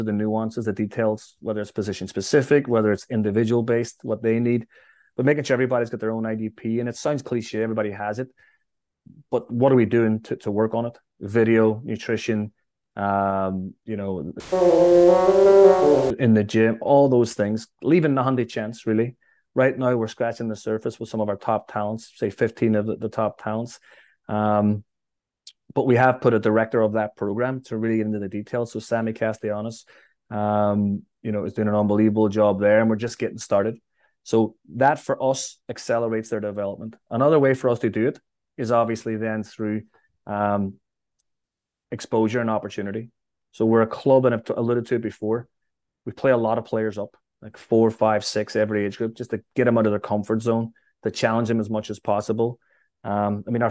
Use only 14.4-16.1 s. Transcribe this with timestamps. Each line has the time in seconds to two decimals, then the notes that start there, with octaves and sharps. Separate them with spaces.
14.52 F#3
14.60 F3
14.69 E3
14.78 F3
15.08 F#3
15.26 G3
15.45 G3
15.64 F#3
15.82 D3
15.94 C3